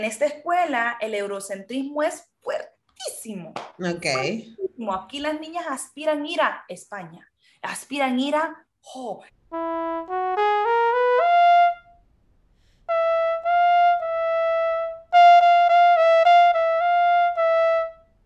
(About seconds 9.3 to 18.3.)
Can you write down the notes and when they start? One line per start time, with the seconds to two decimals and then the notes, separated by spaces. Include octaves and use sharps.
9.53 E4
10.09 F#4
10.37 G#4
10.65 A#4
10.93 B4
11.20 F5
12.89 E5
13.45 F5
14.02 E5
15.13 F5
15.41 F5
15.69 F5
15.97 E5
16.25 F5
16.54 E5
16.81 F5
17.37 E5